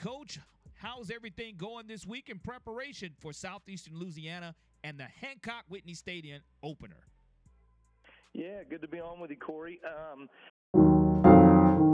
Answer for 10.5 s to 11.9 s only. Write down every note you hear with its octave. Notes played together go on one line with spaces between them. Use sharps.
D#2 D#3 F#3
F2 D#3 F#3 F5
D#3